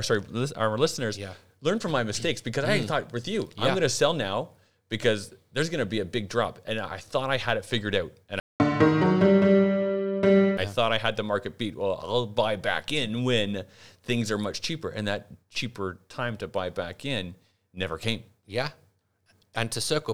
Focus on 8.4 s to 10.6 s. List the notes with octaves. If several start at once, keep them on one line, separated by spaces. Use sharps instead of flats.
D3
D#3
F#3
G3
G3
G3